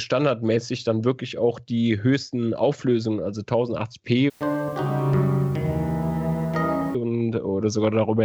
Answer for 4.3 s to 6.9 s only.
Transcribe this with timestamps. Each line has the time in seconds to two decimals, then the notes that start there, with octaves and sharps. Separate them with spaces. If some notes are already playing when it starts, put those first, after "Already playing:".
4.41 D3 D4 C5
4.76 C#3 G3 D#4 F#4 G4
5.13 F#2
5.55 D#2 D#3 E3
6.54 E3 G3 C#4 A#4 D#5